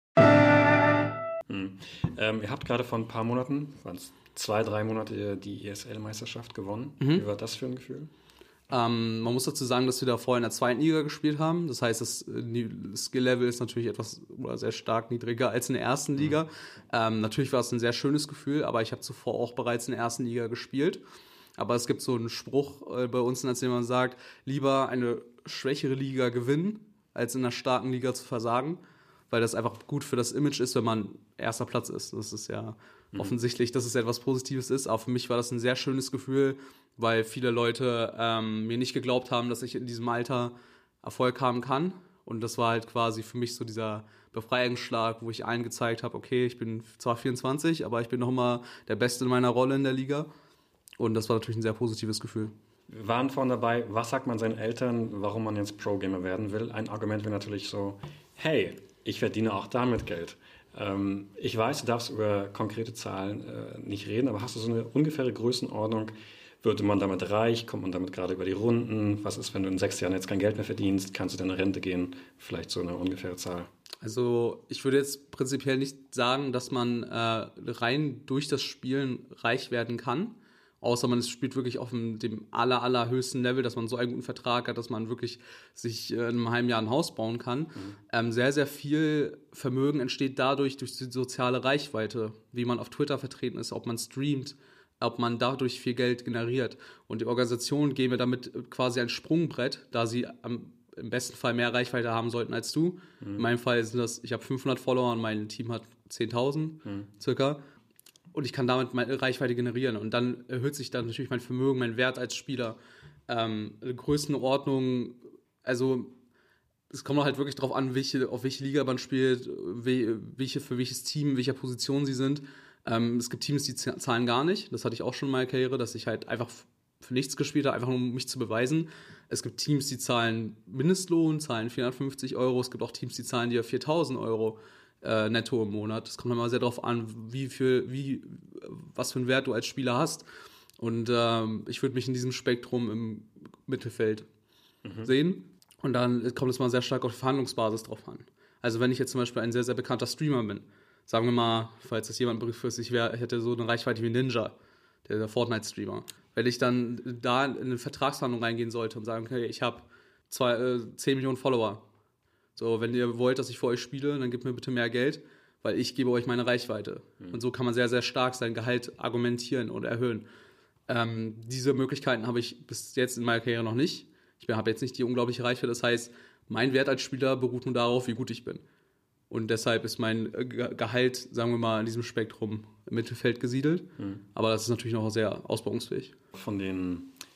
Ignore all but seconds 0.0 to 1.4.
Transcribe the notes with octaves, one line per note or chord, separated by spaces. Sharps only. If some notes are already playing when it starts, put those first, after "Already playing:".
B1 A2 C3 D#3 D4 E5